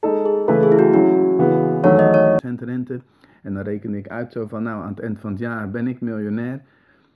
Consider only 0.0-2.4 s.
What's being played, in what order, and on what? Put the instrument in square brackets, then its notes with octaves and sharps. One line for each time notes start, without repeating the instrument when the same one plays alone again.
[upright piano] G#3 D#4 A4
[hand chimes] G#4
[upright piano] C#3 E3 A3 E4 B4 [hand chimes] A4
[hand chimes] G#4
E4
F#4
[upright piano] F#3 C#4 E4 [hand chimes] F#4
[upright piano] C#3 E3 B3
[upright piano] E2 D#3 F#3 A3 E4 [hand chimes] C#5
[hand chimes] D#5
C#5